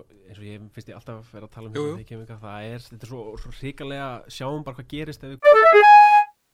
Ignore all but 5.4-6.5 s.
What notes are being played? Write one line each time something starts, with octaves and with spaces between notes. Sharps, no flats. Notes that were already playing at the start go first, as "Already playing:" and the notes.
D5
A4
E5
G#4
G#5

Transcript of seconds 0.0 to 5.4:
eins og ég finnst ég alltaf vera að tala um Jú, jú. hérna þegar hingað, það er, þetta er svo, hrikalega sjáum bara hvað gerist ef við